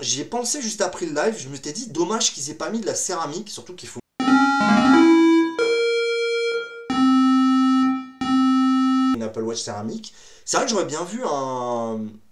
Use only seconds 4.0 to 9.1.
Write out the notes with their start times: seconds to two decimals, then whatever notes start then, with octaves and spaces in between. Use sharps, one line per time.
4.20 C4
4.28 C#4
4.61 G#3
4.69 A#3
4.77 C4
4.85 C#4
4.93 E4
5.59 A#4
6.90 C4
8.21 C4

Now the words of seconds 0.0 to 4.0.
J'y ai pensé juste après le live. Je me t'ai dit, dommage qu'ils aient pas mis de la céramique, surtout qu'il faut